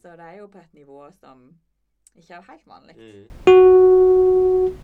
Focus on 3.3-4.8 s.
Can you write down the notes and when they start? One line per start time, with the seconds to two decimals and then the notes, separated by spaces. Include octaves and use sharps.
3.47 F#4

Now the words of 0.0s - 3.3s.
Så det er jo på et nivå som ikke helt vanlig Mhm.